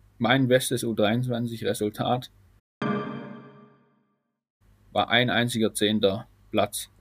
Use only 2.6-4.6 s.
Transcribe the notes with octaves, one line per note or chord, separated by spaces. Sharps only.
C#3 G#3 A#3 D4 D6 G6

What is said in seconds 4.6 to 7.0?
war ein einziger zehnter Platz.